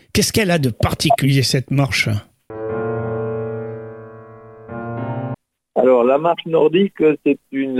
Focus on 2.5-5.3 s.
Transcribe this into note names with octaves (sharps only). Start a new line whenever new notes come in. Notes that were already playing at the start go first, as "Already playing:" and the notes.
Already playing: A2
A#2
A2
A#2
C3